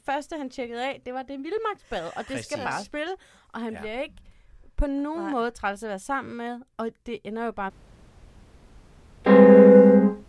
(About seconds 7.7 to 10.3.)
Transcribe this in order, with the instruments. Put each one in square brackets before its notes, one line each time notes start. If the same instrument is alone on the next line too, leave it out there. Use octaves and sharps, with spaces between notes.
[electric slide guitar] G3 G#3 C4 [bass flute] B4